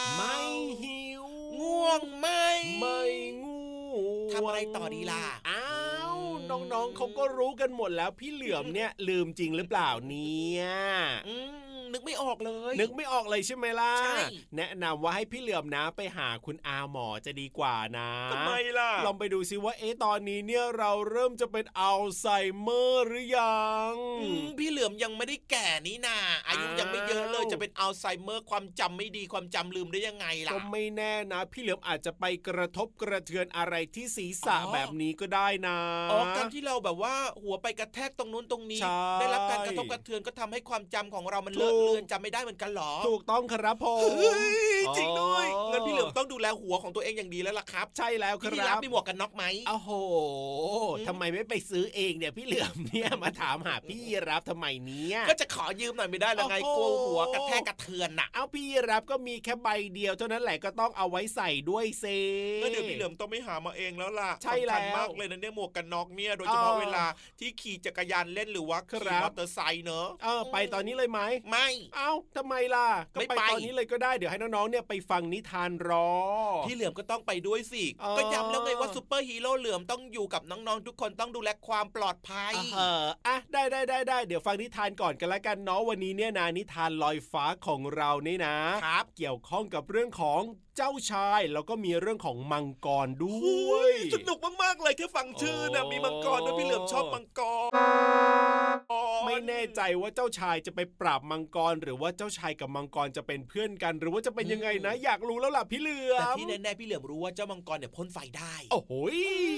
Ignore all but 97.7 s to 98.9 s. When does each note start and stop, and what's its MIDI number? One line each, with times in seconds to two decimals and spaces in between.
97.73 98.73 59
97.73 98.73 60
97.73 98.73 71
97.73 98.73 73
97.73 98.73 87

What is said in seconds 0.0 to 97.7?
ไม่หิวง่วงไหมไม่ง่วงทำอะไรต่อดีล่ะอ้าวน้องๆเขาก็รู้กันหมดแล้วพี่เหลือมเนี่ยลืมจริงหรือเปล่าเนี่ยอืม นึกไม่ออกเลย นึกไม่ออกเลยใช่ไหมล่ะใช่แนะนำว่าให้พี่เหลือมนะไปหาคุณอาหมอจะดีกว่านะทำไมล่ะลองไปดูซิว่าเอ๊ะตอนนี้เนี่ยเราเริ่มจะเป็นอัลไซเมอร์หรือยังอืมพี่เหลือมยังไม่ได้แก่นี่นาอายุอ้าวยังไม่เยอะเลยจะเป็นอัลไซเมอร์ความจำไม่ดีความจำลืมได้ยังไงล่ะก็ไม่แน่นะ พี่เหลือมอาจจะไปกระทบกระเทือนอะไรที่ศีรษะอ๋อแบบนี้ก็ได้นะอ๋อการที่เราแบบว่าหัวไปกระแทกตรงนู้นตรงนี้ใช่ได้รับการกระทบกระเทือนก็ทำให้ความจำของเรามันเลอะถูกเลือนจำไม่ได้เหมือนกันเหรอ ถูกต้องครับผมเฮ้ยจริงด้วยอ๋องั้นพี่เหลือมต้องดูแลหัวของตัวเองอย่างดีแล้วล่ะครับ ใช่แล้วคพี่รัรับบมีหมวกกันน็อกไหมโอ้โหทำไมไม่ไปซื้อเองเนี่ยพี่เหลือมเนี่ยมาถามหาพี่รับทำไมเนี่ยก็จะขอยืมหน่อยไม่ได้แล้วไงโอ้กโหลัวหัวกระแทกกระเทือนน่ะเอาพี่รับก็มีแค่ใบเดียวเท่านั้นแหละก็ต้องเอาไว้ใส่ด้วยเซก็เดี๋ยวพี่เหลือมต้องไม่หามาเองแล้วล่ะใช่แล้วสำคัญมากเลยนะเนี่ยหมวกกันน็อกเนี่ยโดยเฉพาะเออเวลาที่ขี่จักรยานเล่นหรือว่าครัขี่บมอเตอร์ไซค์เนอะเออไปตอนนี้เลยไหมไม่เอ้าทำไมล่ะก็ไม่ไปไปตอนนี้เลยก็ได้เดี๋ยวให้น้องๆเนี่ยไปฟังนิทานรอพี่เหลือมก็ต้องไปด้วยสิเออก็ย้ำแล้วไงว่าซูเปอร์ฮีโร่เหลือมต้องอยู่กับน้องๆทุกคนต้องดูแลความปลอดภัยเอออะได้ได้ได้ได้เดี๋ยวฟังนิทานก่อนกันละกันเนาะวันนี้เนี่ยนะนิทานลอยฟ้าของเรานี่นะครับ เกี่ยวข้องกับเรื่องของเจ้าชายแล้วก็มีเรื่องของมังกรด้วย โอ้ยสนุกมากๆเลยแค่ฟังชื่อนะโอ้มีมังกรด้วยพี่เหลือมชอบมังก